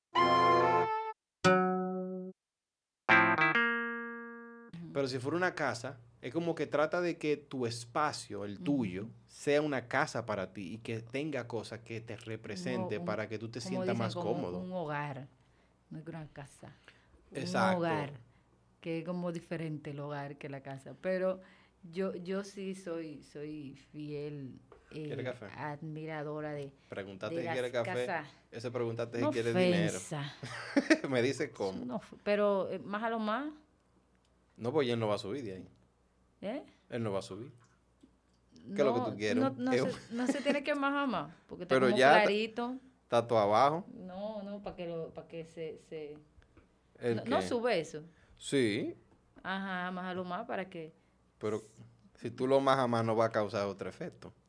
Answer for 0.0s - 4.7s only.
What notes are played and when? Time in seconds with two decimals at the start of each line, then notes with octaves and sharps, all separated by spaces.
0.15 F2 B2 F4 C6
0.63 A4
1.44 F#3
3.09 A2 F3 C4 E4
3.38 D#3 E4
3.55 A#3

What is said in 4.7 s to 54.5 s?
pero si fuera una casa, es como que trata de que tu espacio, el tuyo, sea una casa para ti y que tenga cosas que te represente un- para que tú te sientas dicen, más como cómodo. Un hogar, no es una casa. Exacto. Un hogar, que es como diferente el hogar que la casa. Pero yo, yo sí soy, soy fiel eh, ¿Quiere café? admiradora de, Pregúntate de si quiere café. casas. Ese pregúntate No si quiere dinero. Me dice cómo. no pero eh, más a lo más, No, pues él no va a subir de ahí. ¿Eh? Él no va a subir. ¿Qué es lo que tú quieres? No, no, se, no se tiene que bajar más, porque está Pero como ya- clarito. Está todo abajo. No, no, para que, lo, para que se... se... ¿El No, no sube eso. Sí, Ajá, bájalo más para que... pero si tú lo majas más no va a causar otro efecto.